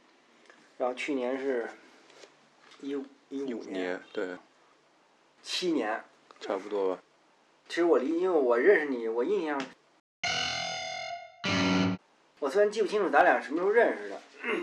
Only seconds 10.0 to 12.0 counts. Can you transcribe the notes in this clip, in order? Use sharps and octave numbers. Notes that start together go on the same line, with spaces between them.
F5 F#5
F#2 G3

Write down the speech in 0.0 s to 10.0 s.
然后去年是一五一一五五年，对，七年，差不多吧。其实我离，因为我认识你，我印象，